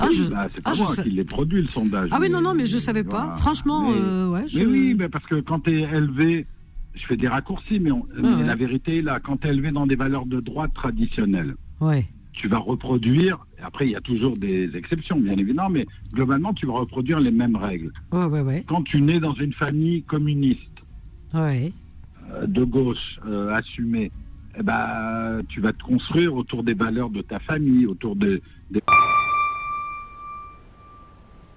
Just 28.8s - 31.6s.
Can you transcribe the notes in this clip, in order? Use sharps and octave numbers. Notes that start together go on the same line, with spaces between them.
D6 D7